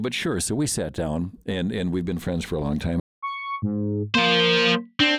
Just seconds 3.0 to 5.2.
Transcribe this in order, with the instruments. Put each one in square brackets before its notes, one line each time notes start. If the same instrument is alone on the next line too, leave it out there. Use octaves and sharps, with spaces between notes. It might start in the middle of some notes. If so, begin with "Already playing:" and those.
[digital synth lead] C#6
G#2
[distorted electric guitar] F3 C5 [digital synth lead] A#3
[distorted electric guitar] C4 [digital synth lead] D4